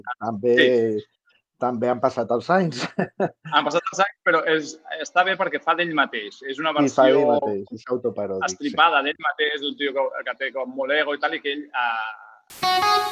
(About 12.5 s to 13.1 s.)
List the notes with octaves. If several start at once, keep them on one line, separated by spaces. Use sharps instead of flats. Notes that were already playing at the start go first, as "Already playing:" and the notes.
F#4
G#4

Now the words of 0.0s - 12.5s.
També, sí també han passat els anys. Han passat els anys, però és, està bé perquè fa d'ell mateix. És una versió I fa d'ell mateix, és autoparòdic. Estripada sí. d'ell mateix, d'un tio que, que té com molt ego i tal, i que ell, eh,